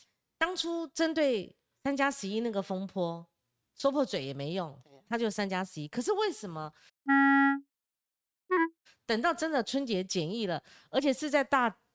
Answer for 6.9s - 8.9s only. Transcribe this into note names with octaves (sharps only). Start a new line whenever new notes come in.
C#4
F#4
E4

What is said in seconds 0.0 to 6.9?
当初针对三加十一那个风波，说破嘴也没用，它就三加十一。可是为什么